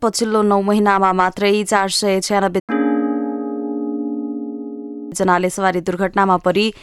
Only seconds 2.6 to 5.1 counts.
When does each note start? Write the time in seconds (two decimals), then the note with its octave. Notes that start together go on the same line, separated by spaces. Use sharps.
2.69 A#3 C#4 D4 G#4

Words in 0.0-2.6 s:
पछिल्लो नौ महिनामा मात्रै चार सय छ्यानब्बे